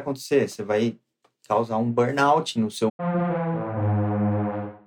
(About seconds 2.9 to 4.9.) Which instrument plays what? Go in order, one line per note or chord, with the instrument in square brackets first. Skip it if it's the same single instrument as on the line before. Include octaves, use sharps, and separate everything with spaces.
[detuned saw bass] F3
F3
E3
A2
G#2